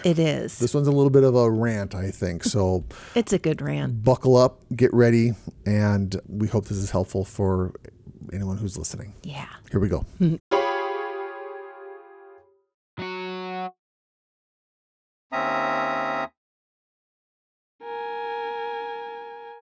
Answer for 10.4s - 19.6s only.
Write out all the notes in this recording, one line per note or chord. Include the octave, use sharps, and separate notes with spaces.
F4 G4 G#4 C#5 B5
F#3 F#4
D#2 C4 C#4 E5 A#5 D#6
A#4 G#5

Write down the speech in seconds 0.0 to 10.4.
It is. This one's a little bit of a rant, I think. So It's a good rant. buckle up, get ready, and we hope this is helpful for anyone who's listening. Yeah. Here we go.